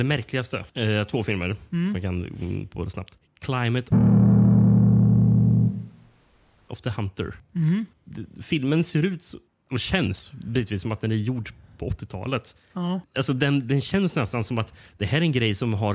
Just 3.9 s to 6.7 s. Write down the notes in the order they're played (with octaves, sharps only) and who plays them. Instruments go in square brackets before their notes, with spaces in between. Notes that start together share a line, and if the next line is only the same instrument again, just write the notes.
[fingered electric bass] A#2 E3 G3 A#3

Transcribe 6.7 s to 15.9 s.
of the Hunter. Mm. Filmen ser ut och känns bitvis som att den är gjord på 80-talet. Ja. Alltså den, den känns nästan som att det här är en grej som har